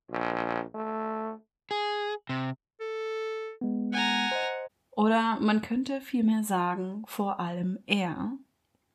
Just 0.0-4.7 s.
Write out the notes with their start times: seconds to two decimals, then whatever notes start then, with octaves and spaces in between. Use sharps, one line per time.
0.11 A#1
0.74 A3
1.71 G#4
2.29 C3
2.80 A4
3.61 G#3 B3
3.93 F#5 G#5 A#5
4.31 C5 D#5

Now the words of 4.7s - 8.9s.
Oder man könnte vielmehr sagen, vor allem er.